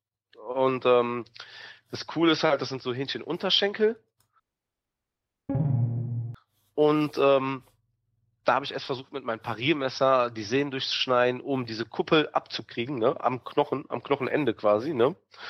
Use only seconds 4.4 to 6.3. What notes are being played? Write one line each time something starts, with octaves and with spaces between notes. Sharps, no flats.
C#4
C3
D#3
C#3
A#2